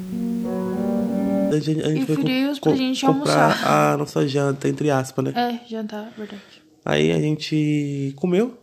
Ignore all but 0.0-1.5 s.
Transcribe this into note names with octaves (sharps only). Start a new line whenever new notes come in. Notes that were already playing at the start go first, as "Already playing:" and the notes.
Already playing: F#3
A#3
F#3 B4
G3 A#3
G3 C#4